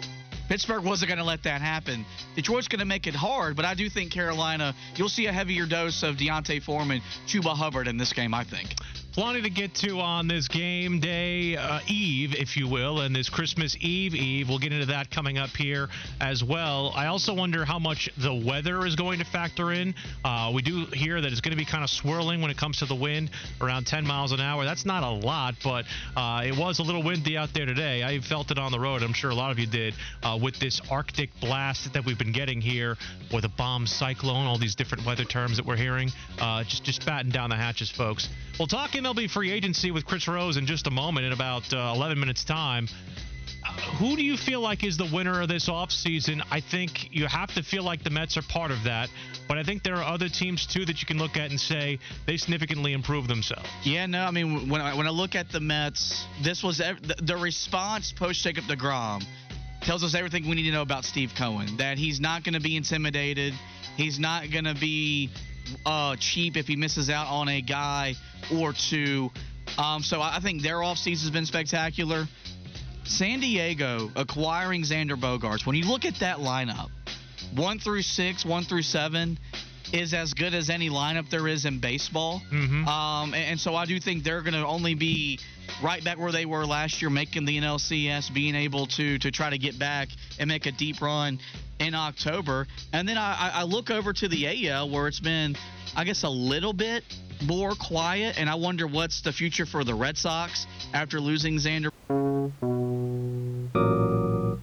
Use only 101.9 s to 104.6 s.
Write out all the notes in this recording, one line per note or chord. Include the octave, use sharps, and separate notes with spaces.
C#3
B2
A1 A#2 F#3 A#4 D6 D#6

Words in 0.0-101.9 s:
Pittsburgh wasn't going to let that happen. Detroit's going to make it hard, but I do think Carolina, you'll see a heavier dose of D'Onta Foreman, Chuba Hubbard in this game, I think. Plenty to get to on this game day uh, eve, if you will, and this Christmas Eve Eve. We'll get into that coming up here as well. I also wonder how much the weather is going to factor in. Uh, we do hear that it's going to be kind of swirling when it comes to the wind, around 10 miles an hour. That's not a lot, but uh, it was a little windy out there today. I felt it on the road. I'm sure a lot of you did uh, with this Arctic blast that we've been getting here, or the bomb cyclone, all these different weather terms that we're hearing. Uh, just just batten down the hatches, folks. We'll talk MLB free agency with Chris Rose in just a moment in about uh, 11 minutes time. Who do you feel like is the winner of this offseason? I think you have to feel like the Mets are part of that, but I think there are other teams too that you can look at and say they significantly improved themselves. Yeah, no, I mean when I, when I look at the Mets, this was the, the response post Jacob deGrom tells us everything we need to know about Steve Cohen. That he's not going to be intimidated. He's not going to be uh, cheap if he misses out on a guy or two. Um, so I think their offseason has been spectacular. San Diego acquiring Xander Bogaerts. When you look at that lineup, one through six, one through seven, is as good as any lineup there is in baseball. Mm-hmm. Um, and, and so I do think they're going to only be right back where they were last year, making the NLCS, being able to to try to get back and make a deep run in October. And then I, I look over to the AL where it's been, I guess, a little bit more quiet, and I wonder what's the future for the Red Sox after losing Xander